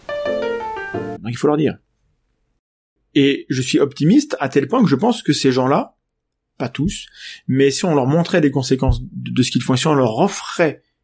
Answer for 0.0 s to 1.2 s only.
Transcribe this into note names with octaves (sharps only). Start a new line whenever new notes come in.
D5
A3 C4 F4 A4 D5
A#4
A4
G4
A#2 G3 D4 F4 A4